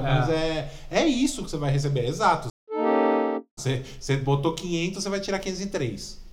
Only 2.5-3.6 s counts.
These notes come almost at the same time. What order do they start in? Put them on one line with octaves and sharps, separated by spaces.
A4 D#4 A#3 G4 C#4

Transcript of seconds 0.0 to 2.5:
Mas é, é isso que você vai receber, exato.